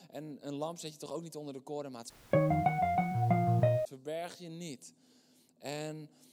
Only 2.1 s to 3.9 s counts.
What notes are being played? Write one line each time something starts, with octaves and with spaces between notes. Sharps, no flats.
D#3 C#5
F2 F5
D#3 F#5
F2 F5
F3 F#5
A#2
F3 F5
A#2
A#2 D#5